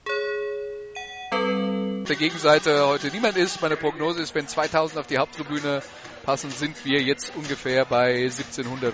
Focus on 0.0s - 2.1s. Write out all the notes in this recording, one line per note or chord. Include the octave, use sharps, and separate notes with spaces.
G#4 C#5
F#5 D#7
G3 C4 A4 B4 F#7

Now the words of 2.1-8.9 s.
der Gegenseite heute niemand ist, meine Prognose ist, wenn 2000 auf die Haupttribüne passen, sind wir jetzt ungefähr bei 1700